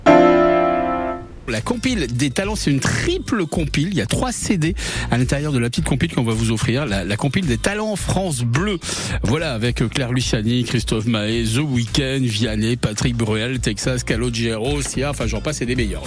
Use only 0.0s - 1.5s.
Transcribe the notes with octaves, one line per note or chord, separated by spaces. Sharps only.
F3 C4 D4 E4 F4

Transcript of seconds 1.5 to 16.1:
la compile des talents. C'est une triple compile. Il y a trois CD à l'intérieur de la petite compile qu'on va vous offrir. La, compile des talents France Bleu. Voilà, avec Claire Luciani, Christophe Mahé, The Weeknd, Vianney, Patrick Bruel, Texas, Calogero, Sia, enfin j'en passe et des meilleurs.